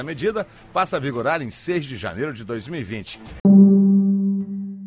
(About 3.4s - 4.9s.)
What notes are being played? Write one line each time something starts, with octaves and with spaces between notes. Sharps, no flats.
G3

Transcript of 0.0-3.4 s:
A medida passa a vigorar em 6 de janeiro de 2020.